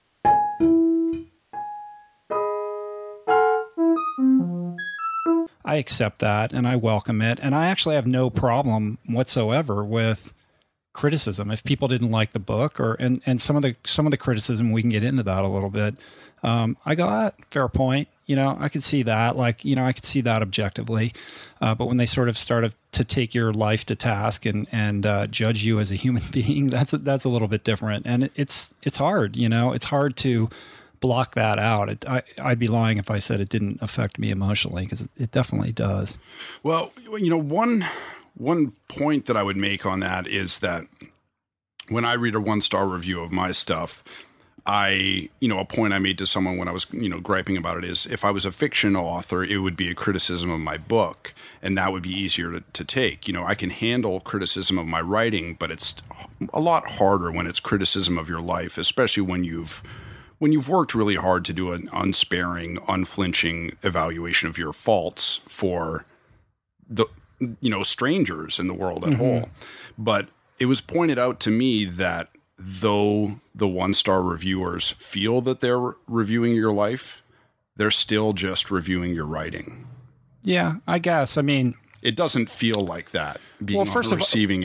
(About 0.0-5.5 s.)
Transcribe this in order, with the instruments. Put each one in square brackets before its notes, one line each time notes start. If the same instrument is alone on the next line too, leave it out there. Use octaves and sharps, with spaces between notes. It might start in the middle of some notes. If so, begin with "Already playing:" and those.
[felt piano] G#5
E4
[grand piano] G#5
G#4 D#5 B5 D#6
A4 F#5 G#5 A#5 C6 F6
[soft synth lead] E4
D#6
C4
F3
G#6
E6
E4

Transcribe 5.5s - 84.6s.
I accept that and I welcome it. And I actually have no problem whatsoever with criticism. If people didn't like the book or and and some of the some of the criticism we can get into that a little bit. Um, i go ah, fair point. You know i could see that. Like you know i could see that objectively. Uh, but when they sort of start to take your life to task and and uh, judge you as a human being that's a, that's a little bit different. And it, it's it's hard you know it's hard to block that out. It, I, i'd be lying if i said it didn't affect me emotionally because it definitely does. Well, you know, one one point that I would make on that is that when I read a one star review of my stuff, I, you know, a point I made to someone when I was, you know, griping about it is if I was a fiction author, it would be a criticism of my book, and that would be easier to, to take. You know, I can handle criticism of my writing, but it's a lot harder when it's criticism of your life, especially when you've when you've worked really hard to do an unsparing, unflinching evaluation of your faults for the you know strangers in the world at whole. But it was pointed out to me that though the one star reviewers feel that they're reviewing your life they're still just reviewing your writing. Yeah i guess. I mean it doesn't feel like that being Well, on first the of all- receiving